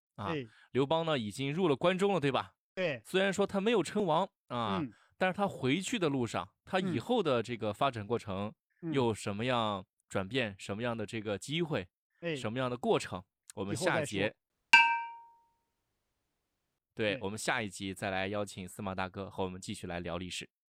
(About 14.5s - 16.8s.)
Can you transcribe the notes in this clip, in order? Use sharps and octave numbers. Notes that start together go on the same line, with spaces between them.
A#5 G6 D7 E7 F7